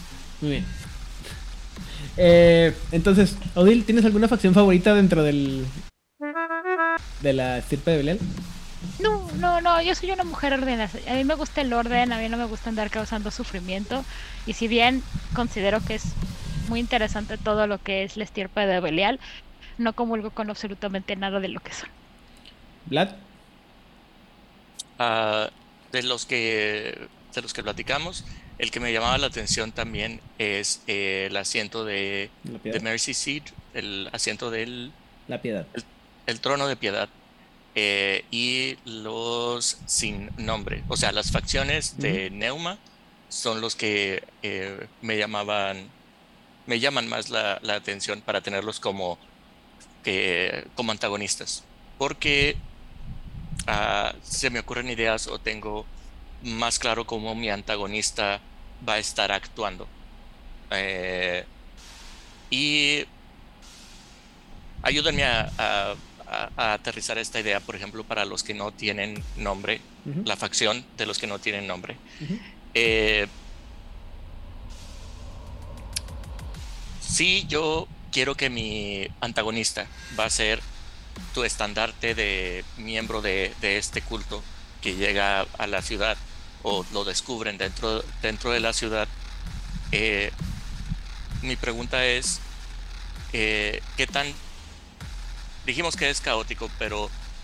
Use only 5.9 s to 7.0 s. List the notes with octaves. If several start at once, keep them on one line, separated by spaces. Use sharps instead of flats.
D4
E4
E4
F#4
E4